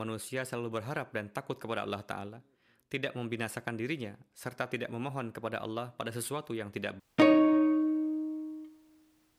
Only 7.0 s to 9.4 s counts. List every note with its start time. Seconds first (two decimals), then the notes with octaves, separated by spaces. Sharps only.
7.20 D#4 C#5